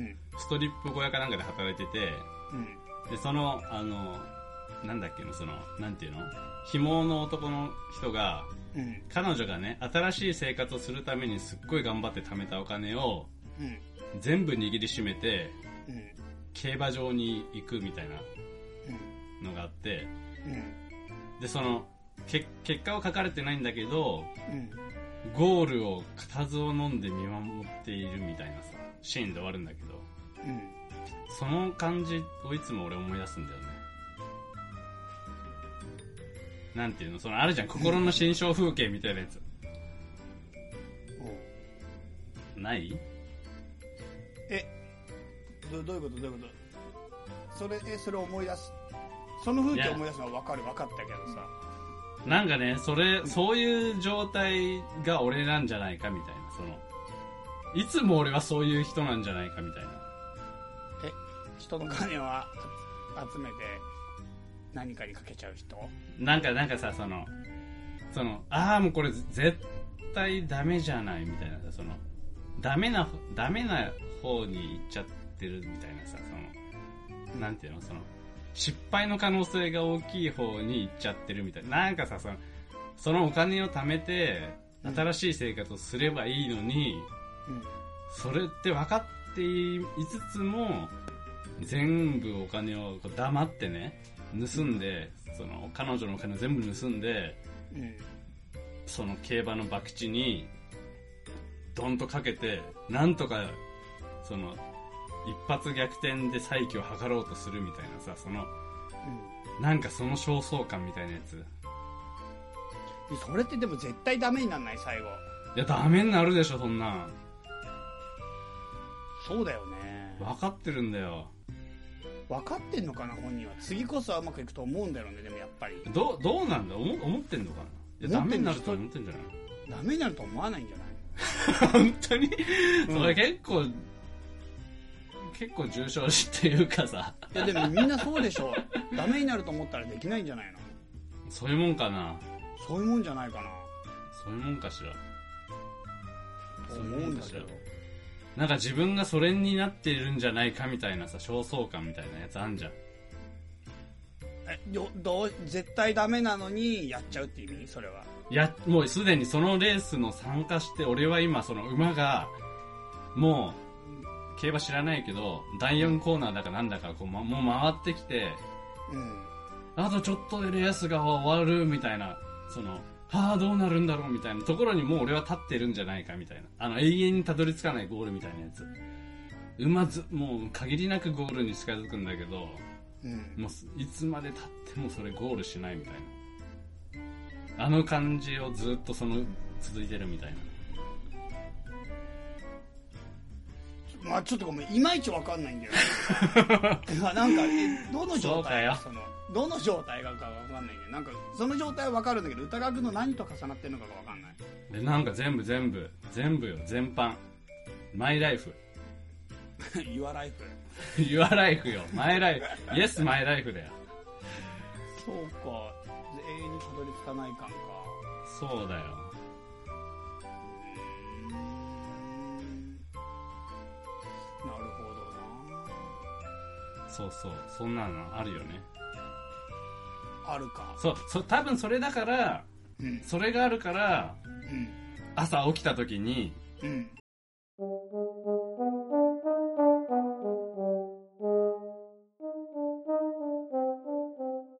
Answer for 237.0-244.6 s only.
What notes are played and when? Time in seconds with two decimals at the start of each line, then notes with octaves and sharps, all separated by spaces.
237.60 G3
237.92 G#3
238.25 G#3
238.58 B3
238.91 D4
239.24 D#4
239.57 D4
239.90 B3
240.23 G#3
240.56 G3
241.22 G#3
242.21 D#4
242.54 D4
242.87 D#4
243.20 D4
243.52 C4
243.85 D4
244.18 C4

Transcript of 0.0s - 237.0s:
うん。ストリップ小屋かなんかで働いてて、うん。で、その、あの、なんだっけの、その、なんていうの？紐の男の人が、うん。彼女がね、新しい生活をするためにすっごい頑張って貯めたお金を、うん。全部握りしめて、うん。競馬場に行くみたいなうん。のがあって、うん。で、その、け結果は書かれてないんだけど、うん。ゴールを固唾を飲んで見守っているみたいなさ、シーンで終わるんだけど、うん。その感じをいつも俺思い出すんだよね。なんていうの？そのあるじゃん、心の心象風景みたいなやつ。ない？え、どどういうこと？どういうこと？それ、え、それ思い出す？その風景思い出すのは分かる？分かったけどさ。なんかね、それ、そういう状態が俺なんじゃないかみたいな、その、いつも俺はそういう人なんじゃないかみたいな。え、人の金をあ集めて何かにかけちゃう人なんか、なんかさ、その、その、ああ、もうこれ絶対ダメじゃないみたいなさ、その、ダメな、ダメな方に行っちゃってるみたいなさ、その、なんていうの、その、失敗の可能性が大きい方に行っちゃってるみたいな。なんかさ、その、そのお金を貯めて、新しい生活をすればいいのに、うん。それって分かっていつつも、全部お金をこう黙ってね、盗んで、その、彼女のお金を全部盗んで、うん。その競馬の博打に、ドンとかけて、なんとか、その、一発逆転で再起を図ろうとするみたいなさ、その、うん。なんかその焦燥感みたいなやつ。でそれってでも絶対ダメになんない最後。いや、ダメになるでしょ、そんなん。そうだよね。分かってるんだよ。分かってんのかな本人は。次こそはうまくいくと思うんだよね、でもやっぱり。どう、どうなんだ？思思ってんのかな？いや、ダメになると思ってんじゃない？ダメになると思わないんじゃない？本当に、それ結構、結構重症視っていうかさ、いやでもみんなそうでしょ。ダメになると思ったらできないんじゃないの？そういうもんかな？そういうもんじゃないかな。そういうもんかしら。と思うんだけど。なんか自分がそれになっているんじゃないかみたいなさ、焦燥感みたいなやつあんじゃん。え、よ、どう、絶対ダメなのにやっちゃうって意味？それは。いや、もうすでにそのレースの参加して、俺は今その馬が、も う、競馬知らないけど、第4コーナーだかなんだかこう、ま、もう回ってきて、うん。あとちょっとでレースが終わるみたいな、その、はあ、どうなるんだろうみたいなところにもう俺は立ってるんじゃないかみたいな。あの、永遠にたどり着かないゴールみたいなやつ。馬ず、もう限りなくゴールに近づくんだけど、うん。もうすいつまで経ってもそれゴールしないみたいな。あの感じをずっとその、続いてるみたいな。まあちょっとごめん、いまいちわかんないんだよ。なんか、え、どの状態？そうその、どの状態がかわかんないんだよ。なんか、その状態はわかるんだけど、歌川くんの何と重なってるのかがわかんない。で、なんか全部全部、全部よ、全般。マイライフ。Your life. Your life よ。マイライフ。Yes, マイライフだよ。そうか。永遠にたどり着かない感か。そうだよ。なるほどな。そうそう。そんなのあるよね。あるか。そう、そう、多分それだから、うん。それがあるから、うん。朝起きた時に、うん。